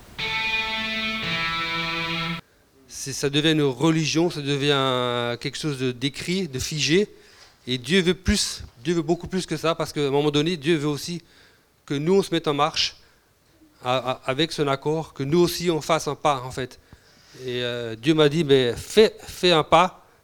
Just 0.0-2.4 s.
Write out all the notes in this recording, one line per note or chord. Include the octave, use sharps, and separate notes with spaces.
A3
E3